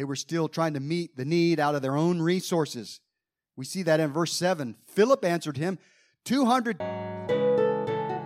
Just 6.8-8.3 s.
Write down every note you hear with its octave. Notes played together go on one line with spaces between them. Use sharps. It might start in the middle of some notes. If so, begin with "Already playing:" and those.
Already playing: G#2 F#3 C#4 D#5
C#3 E3 G#3 C#4 B4
A4
C#3 E3 G#3 C#4 A4
F#4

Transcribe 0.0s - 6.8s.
were still trying to meet the need out of their own resources. We see that in verse 7. Philip answered him, 200